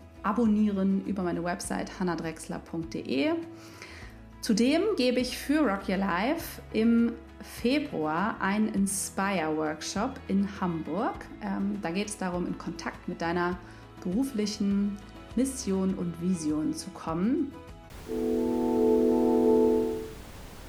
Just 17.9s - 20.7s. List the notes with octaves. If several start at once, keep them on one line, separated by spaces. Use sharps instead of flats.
B3 E4 F#4 A4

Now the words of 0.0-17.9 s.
abonnieren über meine Website hannadrexler.de. Zudem gebe ich für Rock Your Life im Februar einen Inspire Workshop in Hamburg. Ähm, da geht es darum, in Kontakt mit deiner beruflichen Mission und Vision zu kommen